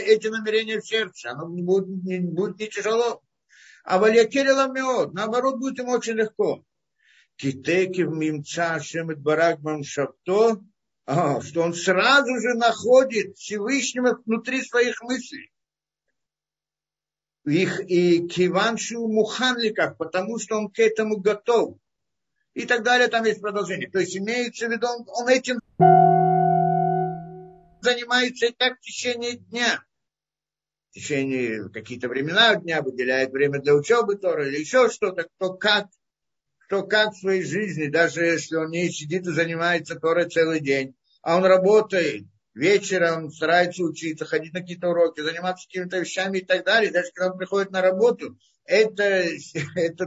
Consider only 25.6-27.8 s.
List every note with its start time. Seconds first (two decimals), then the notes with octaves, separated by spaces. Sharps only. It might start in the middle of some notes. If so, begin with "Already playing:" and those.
25.80 E3 F#4 F5 F#5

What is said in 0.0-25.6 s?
эти намерения в сердце. Оно не будет, не, будет не тяжело. А валякерила мед, наоборот, будет ему очень легко. Китеки в мимца шемет барагмам шапто, а, что он сразу же находит Всевышнего внутри своих мыслей их и киваншу муханликах, потому что он к этому готов. И так далее, там есть продолжение. То есть имеется в виду, он, он этим